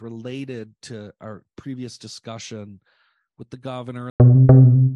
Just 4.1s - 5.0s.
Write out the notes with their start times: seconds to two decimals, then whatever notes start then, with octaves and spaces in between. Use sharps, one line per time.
4.20 B2
4.35 C3
4.49 C3
4.64 B2
4.75 C3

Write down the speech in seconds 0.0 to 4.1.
related to our previous discussion with the governor